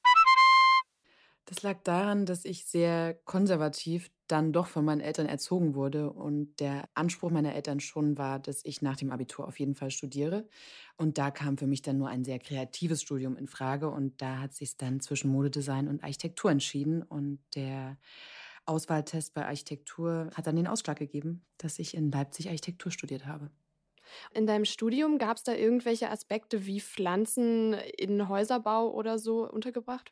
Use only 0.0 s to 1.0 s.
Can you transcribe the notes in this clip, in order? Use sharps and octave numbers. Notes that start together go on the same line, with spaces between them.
B5
E6
C6
C6